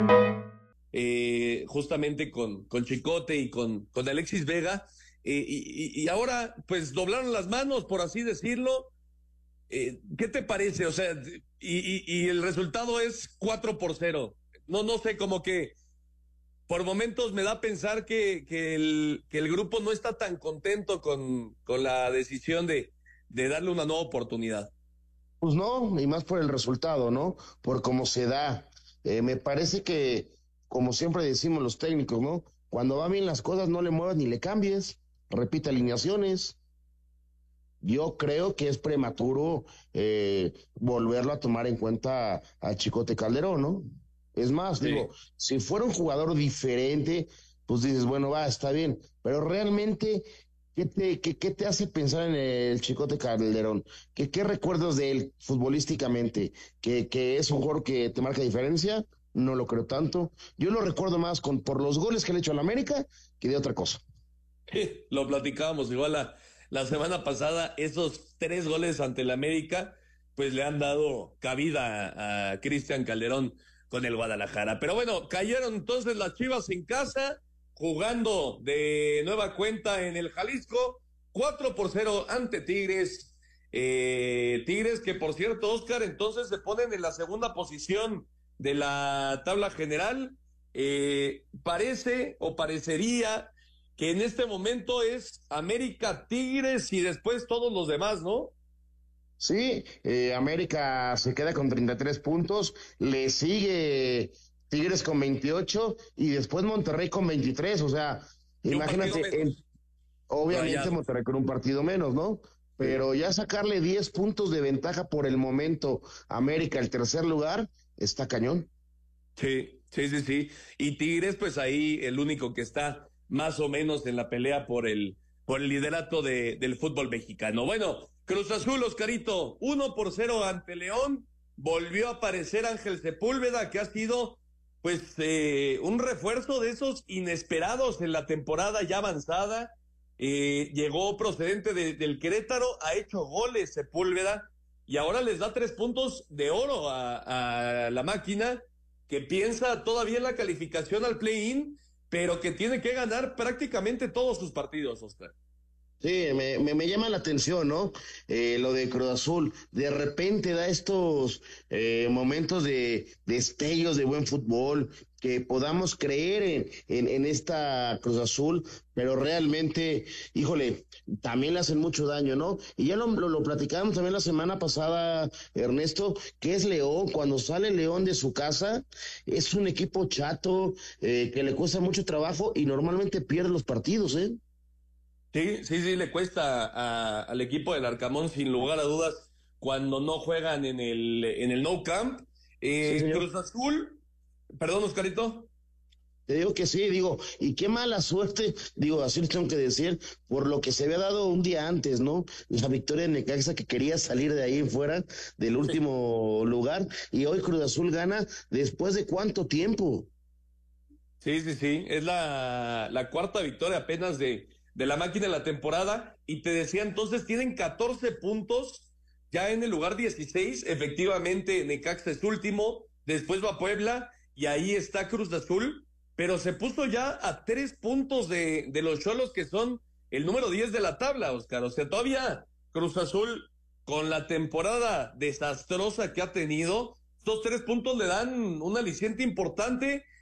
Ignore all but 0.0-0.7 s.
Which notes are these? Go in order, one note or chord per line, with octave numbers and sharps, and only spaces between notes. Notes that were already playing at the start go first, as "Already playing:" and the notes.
Already playing: A2 G#3
B4 D#5